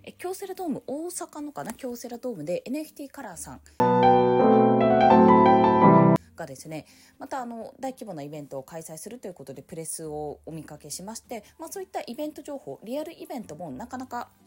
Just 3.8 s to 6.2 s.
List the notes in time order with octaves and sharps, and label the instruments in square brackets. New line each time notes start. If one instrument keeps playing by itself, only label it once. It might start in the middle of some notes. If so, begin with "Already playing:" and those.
Already playing: [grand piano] B2 F#3 B3 A5
G5
B2 A3 C4
E5
F#5
G5
A2 F#3 C4 A5
B5
G5
A5
C3 E3 G3 B5